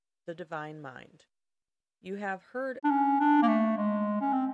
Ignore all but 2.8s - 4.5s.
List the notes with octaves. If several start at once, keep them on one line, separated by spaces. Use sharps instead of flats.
D4
C#4
D4
A#3
A3
G#3
C#4
C4